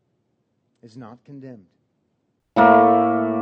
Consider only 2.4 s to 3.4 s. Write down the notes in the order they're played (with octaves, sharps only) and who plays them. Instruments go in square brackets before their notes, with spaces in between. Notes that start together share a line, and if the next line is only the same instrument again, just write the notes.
[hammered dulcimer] A2 A3 A#3